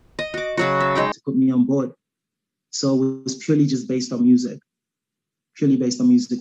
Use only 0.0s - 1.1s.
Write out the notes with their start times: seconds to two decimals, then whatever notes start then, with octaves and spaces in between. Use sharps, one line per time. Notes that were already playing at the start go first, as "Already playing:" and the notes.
0.19 D#5
0.34 F#4 D6
0.57 C#3 F#3 F#4
0.80 E5
0.95 G#3 D#4 G5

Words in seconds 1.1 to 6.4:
to put me on board. So it was purely just based on music, purely based on music